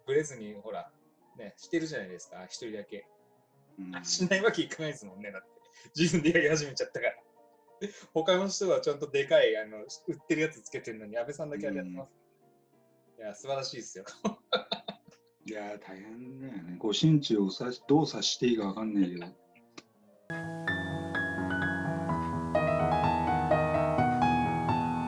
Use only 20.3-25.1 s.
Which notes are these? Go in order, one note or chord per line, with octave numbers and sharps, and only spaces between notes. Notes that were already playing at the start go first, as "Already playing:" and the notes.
Already playing: E3 G#6
E3
F#2 A6
E3
F#2 G#6
F#2
F#6
E3 G#6
E3
E2 B5
E2
D#3 D#5
E5
E2 F#5
G#5
E2 A5
D#3 F#5
D#3 D#5
D#3 E5
B2 F#5
E2 G#5
E2
B2 A5